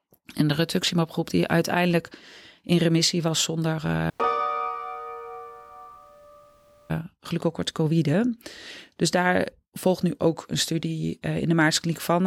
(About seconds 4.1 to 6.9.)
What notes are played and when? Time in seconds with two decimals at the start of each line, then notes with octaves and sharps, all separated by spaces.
4.20 A#4 D5 F#5 D6 D#6